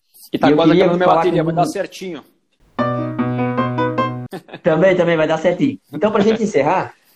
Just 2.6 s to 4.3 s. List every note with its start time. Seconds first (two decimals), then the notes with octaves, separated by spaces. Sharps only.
2.79 B2 D5
2.98 D#4
3.19 B2
3.38 B3
3.58 B2 C5
3.77 D#4 B4
3.98 B2 C5